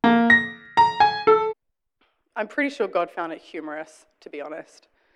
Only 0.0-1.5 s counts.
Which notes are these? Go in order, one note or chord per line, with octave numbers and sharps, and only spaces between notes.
A#3
A#6
A#5
G#5
A4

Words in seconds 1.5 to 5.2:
I'm pretty sure God found it humorous, to be honest,